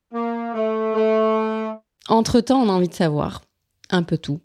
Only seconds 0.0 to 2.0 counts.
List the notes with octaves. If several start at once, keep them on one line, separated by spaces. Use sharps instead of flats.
A#3
A3
A3